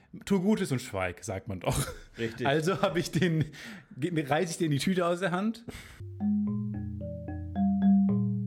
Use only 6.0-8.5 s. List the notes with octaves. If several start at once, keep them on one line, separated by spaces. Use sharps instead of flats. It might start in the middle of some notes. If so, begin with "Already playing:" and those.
Already playing: G2
G#3
A#2
F2
E3
F2
G3
G3
A#2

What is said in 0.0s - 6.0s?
Tu Gutes und schweig, sagt man doch. Richtig. Also habe ich den, reiße ich den die Tüte aus der Hand